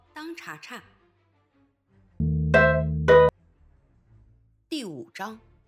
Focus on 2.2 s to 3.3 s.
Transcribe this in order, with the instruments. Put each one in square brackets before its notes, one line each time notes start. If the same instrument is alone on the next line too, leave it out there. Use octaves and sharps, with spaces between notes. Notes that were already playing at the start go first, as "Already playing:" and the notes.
Already playing: [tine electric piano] D#2 D#3 A3
[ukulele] C5 E5
B4 D#5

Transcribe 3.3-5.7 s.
第五章，